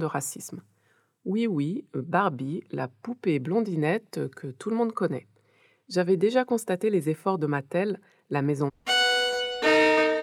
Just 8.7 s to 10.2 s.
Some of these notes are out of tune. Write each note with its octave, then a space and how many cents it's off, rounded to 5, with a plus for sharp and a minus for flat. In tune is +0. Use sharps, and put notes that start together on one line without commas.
B4 +0 F#5 +0
D#4 +0 A#4 -45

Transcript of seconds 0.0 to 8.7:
de racisme. Oui, oui, Barbie, la poupée blondinette que tout le monde connaît. J'avais déjà constaté les efforts de Mattel, la maison